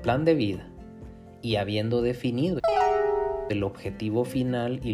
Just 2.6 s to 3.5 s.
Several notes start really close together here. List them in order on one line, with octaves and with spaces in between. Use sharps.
E5 G#4 G4 F#5 A#5